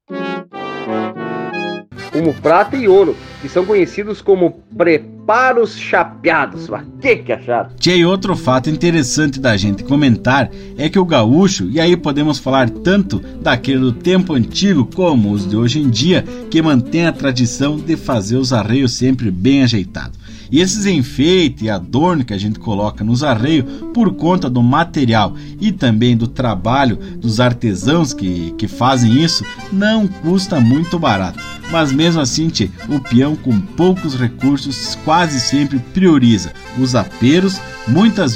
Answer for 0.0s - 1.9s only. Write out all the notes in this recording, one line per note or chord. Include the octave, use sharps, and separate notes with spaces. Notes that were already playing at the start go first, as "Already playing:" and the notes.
F3 F#3 G#3 A3 C#4
G1 C2 G4
A2 F#3 C4
A#2 C#3 E3 A3 F#4
G#2 F3 F4 D#5 G#5